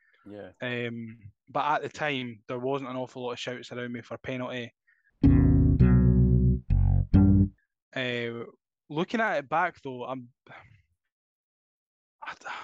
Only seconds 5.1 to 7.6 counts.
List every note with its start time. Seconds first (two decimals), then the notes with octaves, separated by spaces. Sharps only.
5.24 G#1 D#2 B2 C#4
5.79 C2 B2 F#3
6.70 F#1
7.13 A1 F#2 G3 D4